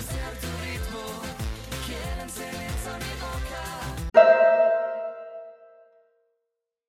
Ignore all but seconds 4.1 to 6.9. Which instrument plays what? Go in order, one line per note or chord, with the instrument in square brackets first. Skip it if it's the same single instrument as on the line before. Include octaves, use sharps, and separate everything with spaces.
[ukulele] A#4 C5 E5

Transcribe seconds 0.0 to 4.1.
ser tu ritmo. Quiero enseñar a mi boca